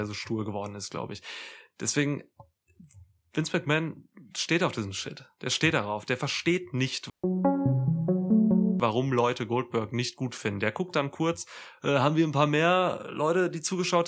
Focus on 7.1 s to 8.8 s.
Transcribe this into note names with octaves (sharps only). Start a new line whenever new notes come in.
F#3
C#4
C3
E3
F#3
A3
F#3